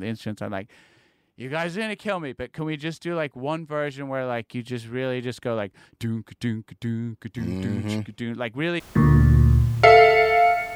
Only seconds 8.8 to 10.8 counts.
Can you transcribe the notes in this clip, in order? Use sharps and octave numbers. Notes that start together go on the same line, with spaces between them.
D2 A#2
A4 E5 F5 C#7